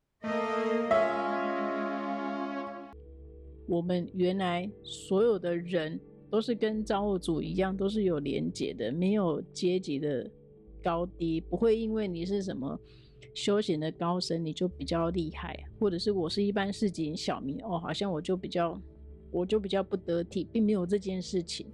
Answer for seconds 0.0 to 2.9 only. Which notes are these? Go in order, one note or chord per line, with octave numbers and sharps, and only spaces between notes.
A3 A#3 D#5
G#3 C#4 F4 E5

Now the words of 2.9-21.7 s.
我们原来所有的人都是跟造物主一样，都是有连结的，没有阶级的。高低不会因为你是什么修行的高僧，你就比较厉害，或者是我是一般市井小民哦，好像我就比较我就比较不得体，并没有这件事情。